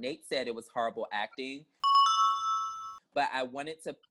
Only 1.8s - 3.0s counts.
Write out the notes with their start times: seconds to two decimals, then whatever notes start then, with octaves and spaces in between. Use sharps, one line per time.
1.84 C#6
1.95 C#6
2.06 E6